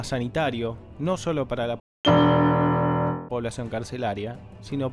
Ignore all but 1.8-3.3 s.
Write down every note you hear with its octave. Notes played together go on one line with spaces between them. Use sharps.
E1 D4 G7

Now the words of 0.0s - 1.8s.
sanitario no solo para la